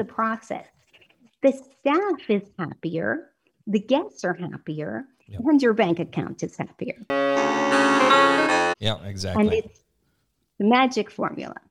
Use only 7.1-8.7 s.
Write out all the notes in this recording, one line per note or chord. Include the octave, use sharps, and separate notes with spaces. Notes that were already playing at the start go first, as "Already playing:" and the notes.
Already playing: C#3 C#4
D2
C#3
C4
F2 C#4
D#4
F2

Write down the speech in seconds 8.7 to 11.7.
Yeah, exactly. And it's the magic formula.